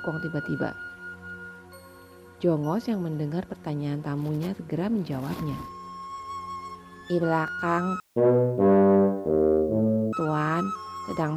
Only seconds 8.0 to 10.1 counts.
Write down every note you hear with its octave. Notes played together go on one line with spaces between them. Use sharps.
B2
G2
D#2
A2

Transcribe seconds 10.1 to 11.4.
Tuan, sedang